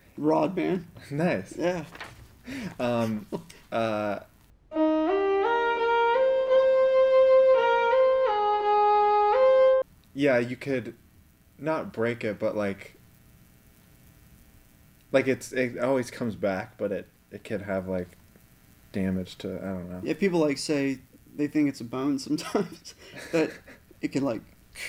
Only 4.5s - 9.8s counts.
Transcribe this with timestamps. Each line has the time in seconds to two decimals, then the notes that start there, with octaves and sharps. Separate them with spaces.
4.73 D#4
5.08 G4
5.44 A#4
5.79 A#4
6.15 C5
6.49 C5
7.56 A#4
7.92 C5
8.26 G#4
8.62 G#4
9.33 C5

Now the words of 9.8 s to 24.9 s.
yeah, you could not break it, but like, like it's it always comes back, but it it could have like damage to I don't know. yeah. People like say they think it's a bone sometimes, that it can like.